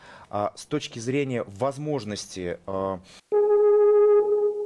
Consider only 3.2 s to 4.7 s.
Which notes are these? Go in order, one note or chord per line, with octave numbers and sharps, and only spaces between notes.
G#4